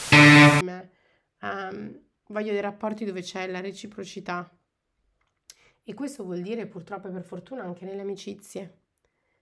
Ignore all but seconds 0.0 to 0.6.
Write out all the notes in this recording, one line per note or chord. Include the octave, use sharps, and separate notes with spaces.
D3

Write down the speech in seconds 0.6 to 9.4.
me. Um, voglio dei rapporti dove c'è la reciprocità. E questo vuol dire purtroppo e per fortuna anche nelle amicizie.